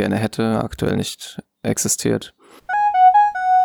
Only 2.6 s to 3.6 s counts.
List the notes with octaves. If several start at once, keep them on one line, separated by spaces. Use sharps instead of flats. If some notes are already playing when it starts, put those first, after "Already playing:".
F#5
G#5
F#5
G#5
F#5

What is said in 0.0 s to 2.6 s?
gerne hätte, aktuell nicht existiert.